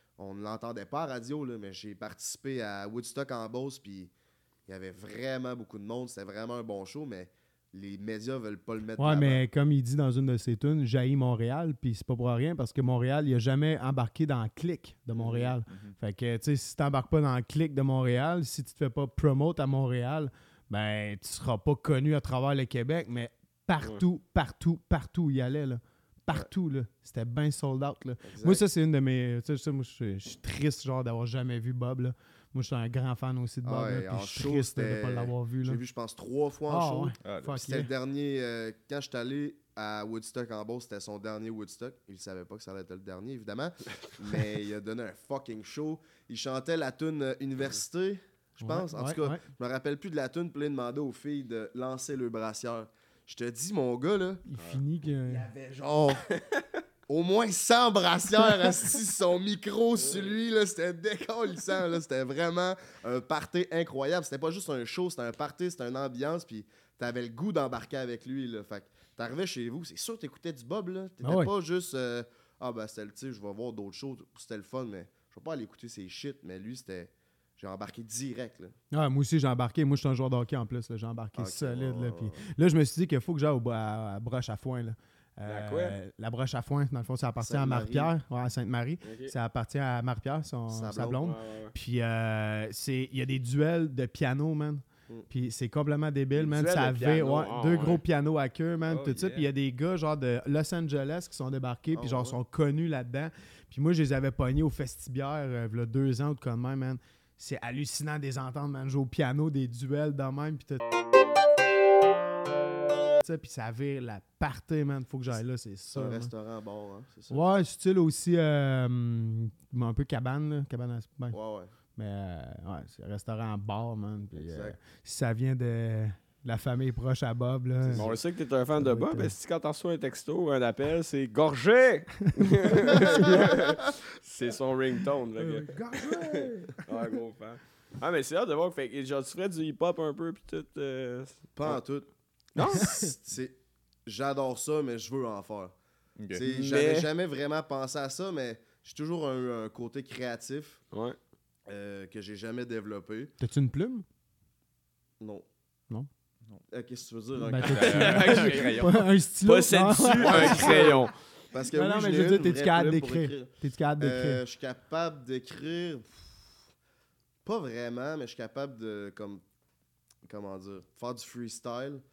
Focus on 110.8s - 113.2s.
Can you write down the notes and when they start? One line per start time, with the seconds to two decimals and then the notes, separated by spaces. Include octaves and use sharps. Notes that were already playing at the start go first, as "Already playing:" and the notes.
Already playing: A#2
110.92 F4 A#4
111.13 D4 G4 C5
111.36 D5 G5
111.57 D4 G4 C5
112.02 F3
112.45 D3
112.89 D4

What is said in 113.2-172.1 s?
ça. Puis ça vire la partie, man. Faut que j'aille là, c'est C'est ça. un restaurant bon, hein, c'est ça. Ouais, style aussi euh, un peu cabane, là. Cabane à... ben, Ouais, ouais. mais euh, ouais, c'est un restaurant bar, man. Puis, euh, si ça vient de la famille proche à Bob, là. Bon, on sait que t'es un fan Ça de Bob, mais si quand t'en reçois un texto ou un appel, c'est gorgé! c'est son ringtone, le gars. Ouais, gros fan. Ah, mais c'est hâte de voir. Fait, que, genre, tu ferais du hip-hop un peu, puis tout. euh, Pas en tout. Non? C'est- J'adore ça, mais je veux en faire. Ok. Tu sais, Mais- J'avais jamais vraiment pensé à ça, mais j'ai toujours un, un côté créatif Ouais. euh, que j'ai jamais développé. T'as-tu une plume? Non. Non? Non. Euh, Qu'est-ce que tu veux dire? un Ben, cra- t'as-tu- Un crayon. Pas un stylo? Possèdes-tu un crayon? Parce que Non, oui, non, mais je veux dire, t'es-tu capable d'écrire? écrire. T'es-tu capable d'écrire? Euh, je suis capable d'écrire. Pas vraiment, mais je suis capable de comme comment dire, faire du freestyle.